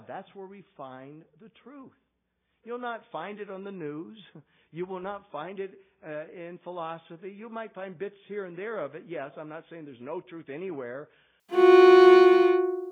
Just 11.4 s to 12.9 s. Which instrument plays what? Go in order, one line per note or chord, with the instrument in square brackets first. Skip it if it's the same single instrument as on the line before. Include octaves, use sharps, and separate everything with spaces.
[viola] F4 F#4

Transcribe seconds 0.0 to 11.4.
That's where we find the truth. You'll not find it on the news. You will not find it uh, in philosophy. You might find bits here and there of it. Yes, I'm not saying there's no truth anywhere,